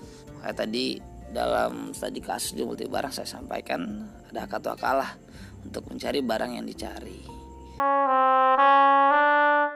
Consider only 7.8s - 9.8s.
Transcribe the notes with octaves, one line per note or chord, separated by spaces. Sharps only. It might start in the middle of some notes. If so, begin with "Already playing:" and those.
Already playing: C#4
C4
C#4
D4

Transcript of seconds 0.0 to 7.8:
Kayak tadi dalam studi kasus di multi barang saya sampaikan ada akad wakalah untuk mencari barang yang dicari